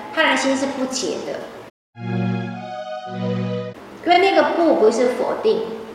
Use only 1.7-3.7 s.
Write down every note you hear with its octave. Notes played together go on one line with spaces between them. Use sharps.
A#2 F#3 F5 G#5
D#5 F#5
A#2 F#3 B4 D#5